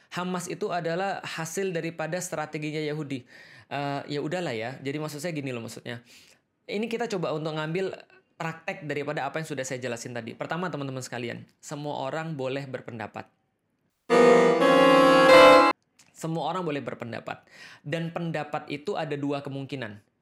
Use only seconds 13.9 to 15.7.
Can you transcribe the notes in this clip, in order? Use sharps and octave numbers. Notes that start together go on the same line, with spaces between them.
E3 F3 G3 A#3 B3
D#3 F3 C4 C#4
C#4 D4 E4 B4 C5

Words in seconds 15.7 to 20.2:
semua orang boleh berpendapat. Dan pendapat itu ada dua kemungkinan.